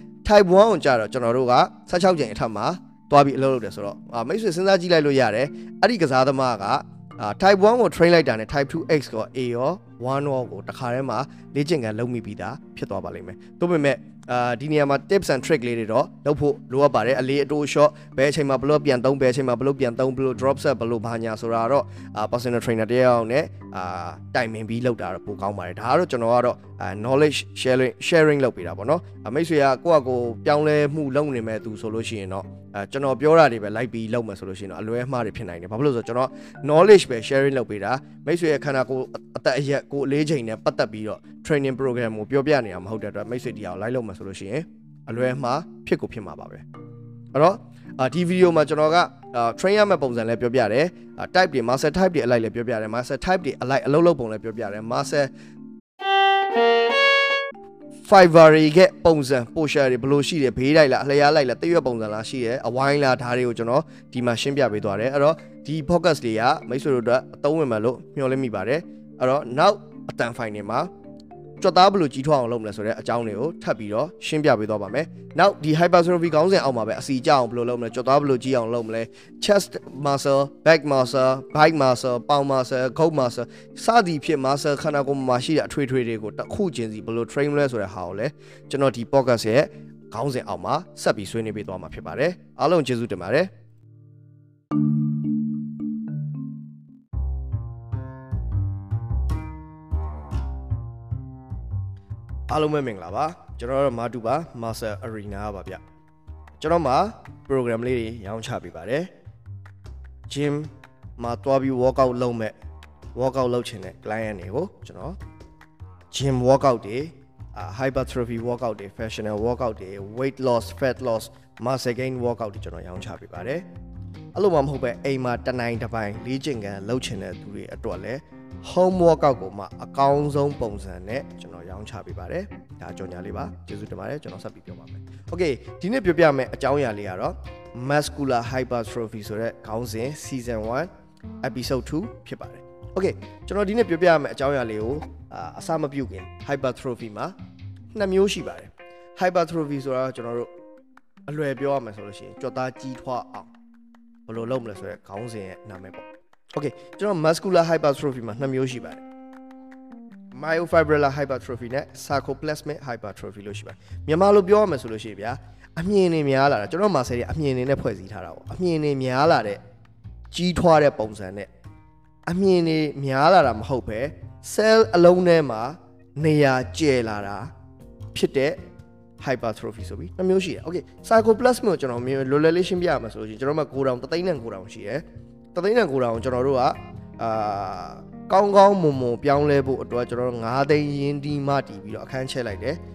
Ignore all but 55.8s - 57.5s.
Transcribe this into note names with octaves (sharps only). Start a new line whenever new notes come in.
G4
A#3
C#5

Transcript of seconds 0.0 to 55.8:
type 1ကိုကြာတော့ကျွန်တော်တို့က 16ချိန်အထက်မှာ တွားပြီးအလုပ်လုပ်တယ်ဆိုတော့မိတ်ဆွေစဉ်းစားကြည့်လိုက်လို့ရတယ်အဲ့ဒီကစားသမားက အာ type 1ကို train လိုက်တာနဲ့ type 2x ကို A ရော 1ရောကိုတခါတည်းမှာ လေ့ကျင့်ခန်းလုပ်မိပြီးသားဖြစ်သွားပါလိမ့်မယ်။ဒါပေမဲ့ အာဒီနေရာမှာ tips and trick လေးတွေတော့လုပ်ဖို့လိုအပ်ပါတယ်အလေးအတိုး shot ဘယ်အချိန်မှာဘယ်လိုပြန်သုံးဘယ်အချိန်မှာဘယ်လိုပြန်သုံးဘယ်လို drop set ဘယ်လိုဘာညာဆိုတာတော့ အာ personal trainer တယောက်နဲ့ အာတိုင်ပင်ပြီးလုပ်တာတော့ပိုကောင်းပါတယ်ဒါကတော့ကျွန်တော်ကတော့အာ knowledge sharing sharing လုပ်ပေးတာပေါ့နော်အမိတ်ဆွေကကိုယ့်အကိုပြောင်းလဲမှုလုပ်နေမဲ့သူဆိုလို့ရှိရင်တော့ အဲကျွန်တော်ပြောတာတွေပဲလိုက်ပြီးလုပ်မယ်ဆိုလို့ရှိရင်တော့အလွဲမှားတွေဖြစ်နိုင်တယ်ဘာဖြစ်လို့ဆိုတော့ကျွန်တော် knowledge ပဲ sharing လုပ်ပေးတာ မိတ်ဆွေရဲ့ခန္ဓာကိုယ် အသက်အရက်ကိုအလေးချိန်နဲ့ပတ်သက်ပြီးတော့ training program ကိုပြောပြနေရမှာမဟုတ်တဲ့အတွက်မိတ်ဆွေတရားကိုလိုက်လုပ်မယ်ဆိုလို့ရှိရင် အလွဲမှားဖြစ်ကိုဖြစ်မှာပါပဲအဲ့တော့အာဒီဗီဒီယိုမှာကျွန်တော်က အာ train ရမယ့်ပုံစံလည်းပြောပြတယ် အာ type တွေ master type တွေအလိုက်လည်းပြောပြတယ် master type တွေအလိုက်အလုပ်လုပ်ပုံလည်းပြောပြတယ် master